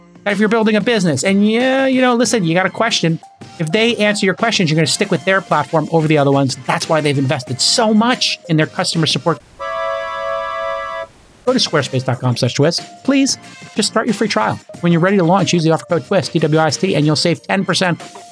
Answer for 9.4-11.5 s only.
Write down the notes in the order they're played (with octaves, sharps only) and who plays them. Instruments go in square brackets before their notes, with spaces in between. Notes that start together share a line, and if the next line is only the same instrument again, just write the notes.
[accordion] C#5 E5 B5 D6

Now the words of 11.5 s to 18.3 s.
Go to squarespace.com slash twist. Please just start your free trial. When you're ready to launch, use the offer code TWIST, T-W-I-S-T, and you'll save 10%